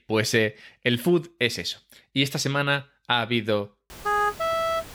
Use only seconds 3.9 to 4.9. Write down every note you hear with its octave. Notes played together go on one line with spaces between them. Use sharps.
G#4
E5